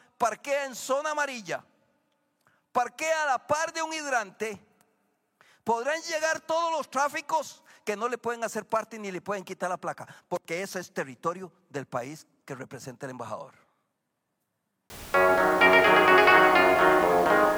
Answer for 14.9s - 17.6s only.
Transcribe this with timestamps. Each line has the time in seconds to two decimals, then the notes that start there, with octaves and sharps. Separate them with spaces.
15.14 F#2 C#4
15.38 D#3 F#3
15.61 F#2 A#4
15.73 A#4
15.84 D#3 F#3 G#4
15.96 G#4
16.08 F#2 F#4
16.18 G#4
16.27 F#4
16.32 D#3 F#3
16.55 F#2 F4
16.79 D#3 F#3
17.03 F2
17.26 D#3 G#3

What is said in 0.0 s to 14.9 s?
parquea en zona amarilla, parquea a la par de un hidrante, podrán llegar todos los tráficos que no le pueden hacer parte ni le pueden quitar la placa, porque ese es territorio del país que representa el embajador.